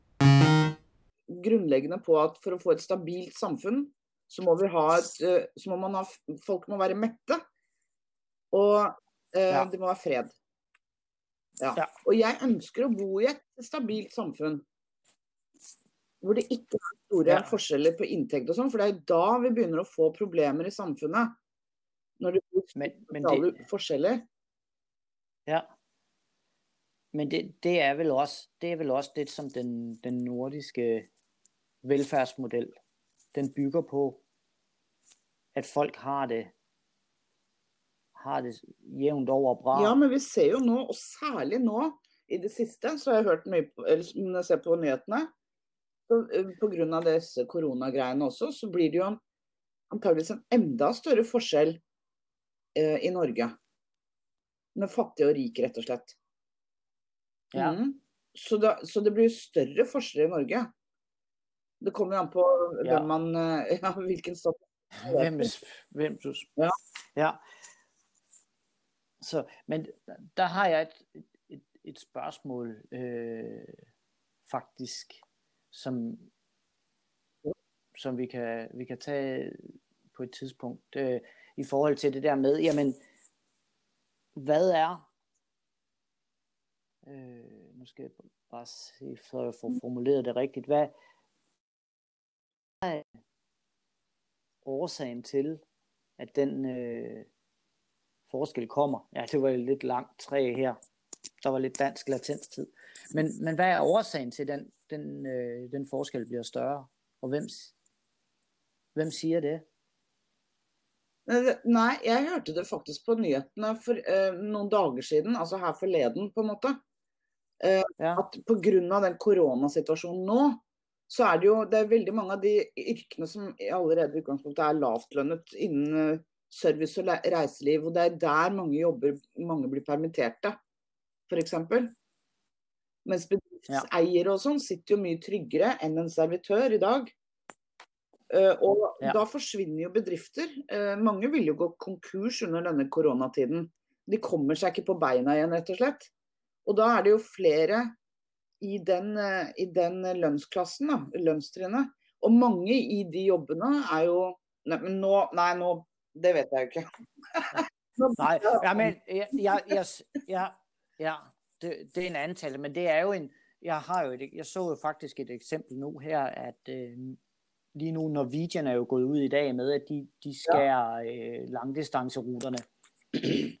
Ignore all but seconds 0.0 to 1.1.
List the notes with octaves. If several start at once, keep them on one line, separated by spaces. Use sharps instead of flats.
C#3
D#3